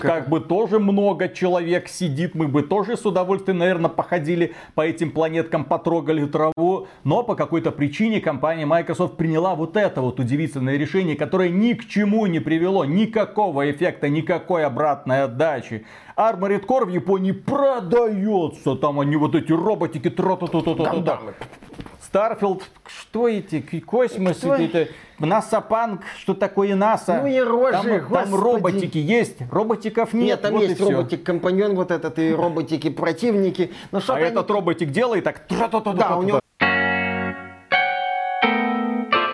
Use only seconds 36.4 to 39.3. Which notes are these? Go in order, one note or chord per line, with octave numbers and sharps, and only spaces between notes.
F#2 A#3 C#4 F#4
C#5 F#5 G5
A3 B3 A4 A#4 F#5 G5
E4 F4 A4 C5 D5